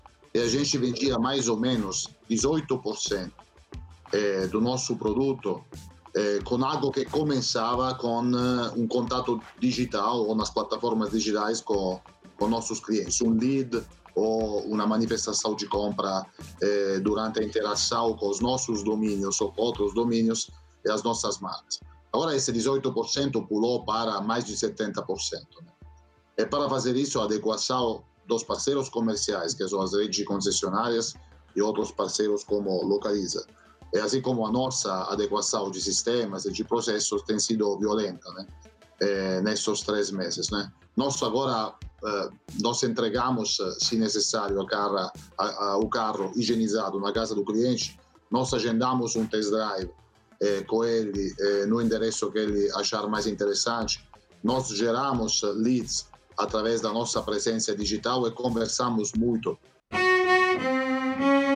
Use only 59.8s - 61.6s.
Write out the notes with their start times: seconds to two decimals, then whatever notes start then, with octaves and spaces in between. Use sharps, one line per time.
59.95 F#4
60.26 F#4
60.57 C4
61.20 C#4